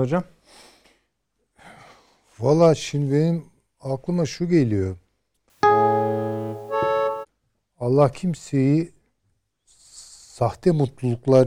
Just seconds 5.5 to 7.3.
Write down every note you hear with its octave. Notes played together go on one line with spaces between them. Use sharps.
A2 G#4
A4 C#5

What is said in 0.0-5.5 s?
Hocam. Valla şimdi benim aklıma şu geliyor.